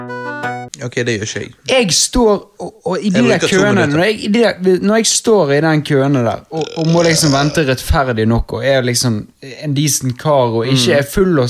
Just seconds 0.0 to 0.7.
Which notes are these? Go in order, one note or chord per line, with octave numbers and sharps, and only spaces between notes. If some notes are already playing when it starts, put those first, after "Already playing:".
Already playing: B2 B3
B4
D4
B2 B3 F#5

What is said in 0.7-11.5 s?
Ok, det gjør ikke jeg. jeg står og, og i de der køene når jeg, de der, når jeg står i den køene der og, og må liksom vente rettferdig nok og er liksom en decent kar og ikke Mm. er full og